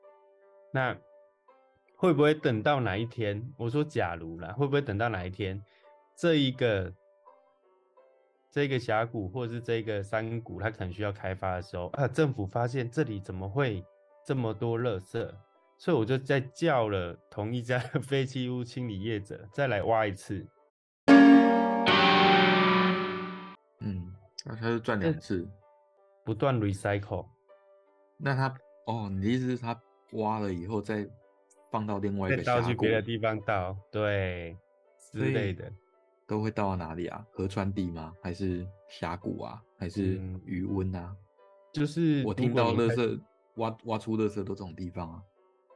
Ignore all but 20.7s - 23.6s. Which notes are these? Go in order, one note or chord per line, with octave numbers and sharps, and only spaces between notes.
G3 A#3 C#4
G2 F#3 G4